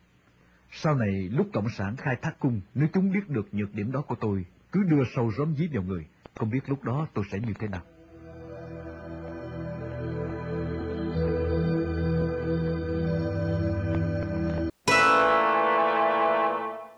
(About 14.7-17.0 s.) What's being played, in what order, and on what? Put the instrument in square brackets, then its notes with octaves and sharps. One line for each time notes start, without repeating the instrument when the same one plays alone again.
[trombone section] A#2 E3 A3 [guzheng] B4 E5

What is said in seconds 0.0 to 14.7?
Sau này lúc Cộng sản khai thác cung, nếu chúng biết được nhược điểm đó của tôi, cứ đưa sâu róm dí vào người, không biết lúc đó tôi sẽ như thế nào.